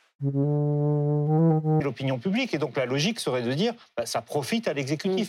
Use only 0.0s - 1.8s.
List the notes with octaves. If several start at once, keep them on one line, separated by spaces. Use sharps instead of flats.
C#3
C#3
D3
D#3
E3
D#3
D#3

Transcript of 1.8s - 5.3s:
l'opinion publique, et donc la logique serait de dire bah, ça profite à l'exécutif.